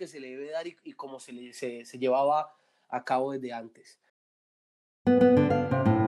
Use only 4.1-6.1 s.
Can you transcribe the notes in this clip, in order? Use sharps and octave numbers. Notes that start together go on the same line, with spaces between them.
B3
B3
D3
F5
C3
A2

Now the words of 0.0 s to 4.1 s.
que se le debe dar y, como se, le, se, llevaba a cabo desde antes.